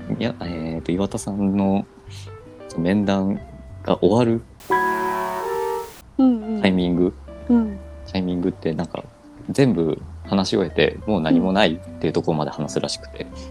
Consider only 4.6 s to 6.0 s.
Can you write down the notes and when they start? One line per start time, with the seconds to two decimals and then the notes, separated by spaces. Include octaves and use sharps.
4.70 A2 F#3 F#4 B5 G#6
5.41 G4 A4 A#4